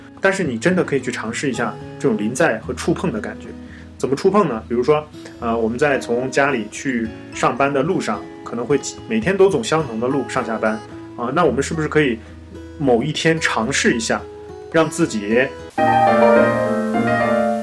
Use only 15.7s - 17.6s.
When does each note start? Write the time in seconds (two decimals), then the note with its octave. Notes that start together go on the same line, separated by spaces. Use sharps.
15.78 A#2 D#5 G5
15.87 A5
15.92 D#5 G5
16.07 A3 D5 F5
16.22 A#4 D5
16.36 A#2 C5 D#5
16.65 A3
16.94 A#2 F5
17.07 D#5
17.20 A3 D5 F5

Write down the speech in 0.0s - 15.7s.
但是你真的可以去尝试一下这种临在和触碰的感觉。怎么触碰呢？比如说，呃，我们在从家里去上班的路上，可能会每天都走相同的路上下班，啊，那我们是不是可以某一天尝试一下，让自己